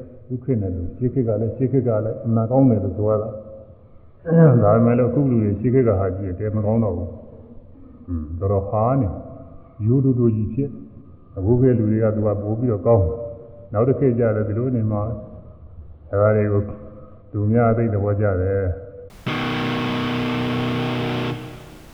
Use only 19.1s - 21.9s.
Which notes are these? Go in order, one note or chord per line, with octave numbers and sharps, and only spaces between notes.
B2 D#3